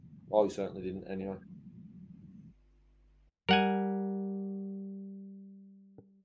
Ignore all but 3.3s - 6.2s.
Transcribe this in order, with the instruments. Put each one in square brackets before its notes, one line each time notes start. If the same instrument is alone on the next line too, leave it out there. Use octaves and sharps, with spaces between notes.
[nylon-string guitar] G3 [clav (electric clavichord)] A#4 F#5 G#5